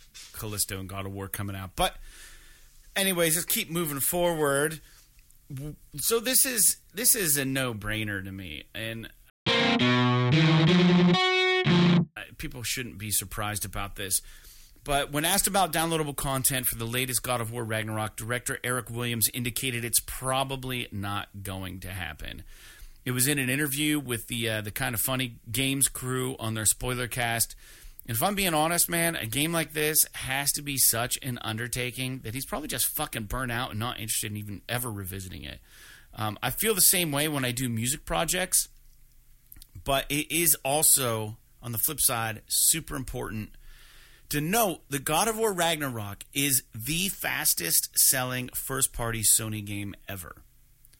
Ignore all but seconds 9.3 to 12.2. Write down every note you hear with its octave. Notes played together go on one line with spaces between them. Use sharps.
A#3 C4
B2
D#3 E3
F3 F#3
F#4
D2 F3